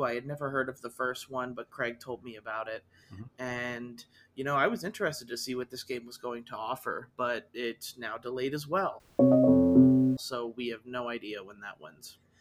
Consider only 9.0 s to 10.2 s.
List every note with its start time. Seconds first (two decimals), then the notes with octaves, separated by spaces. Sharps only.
9.19 C3 C#5
9.31 D#5
9.43 F2 C#5
9.75 C3